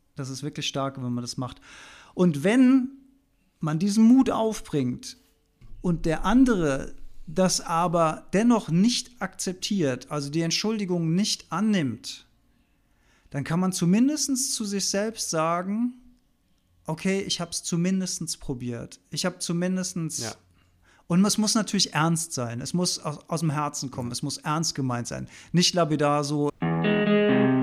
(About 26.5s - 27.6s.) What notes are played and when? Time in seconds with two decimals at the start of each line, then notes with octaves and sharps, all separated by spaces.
26.62 E2
26.84 G#3
27.07 G#3
27.29 C3